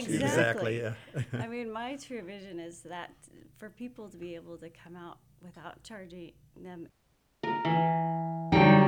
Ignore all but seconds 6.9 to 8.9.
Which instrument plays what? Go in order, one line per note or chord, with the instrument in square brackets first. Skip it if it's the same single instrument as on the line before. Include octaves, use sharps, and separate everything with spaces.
[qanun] A#4
E3
[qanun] D3 F#3 [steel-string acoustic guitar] G3 D#4 G5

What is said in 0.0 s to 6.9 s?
to. Exactly, yeah. I mean, my true vision is that for people to be able to come out without charging them